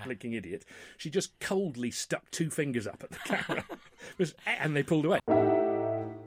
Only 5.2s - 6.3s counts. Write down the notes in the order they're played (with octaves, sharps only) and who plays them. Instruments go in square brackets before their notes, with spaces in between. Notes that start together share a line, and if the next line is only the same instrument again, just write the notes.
[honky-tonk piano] A2 D#4 G4 E5 F#5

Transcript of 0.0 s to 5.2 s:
a blinking idiot, she just coldly stuck two fingers up at the camera. Was, and and they pulled away.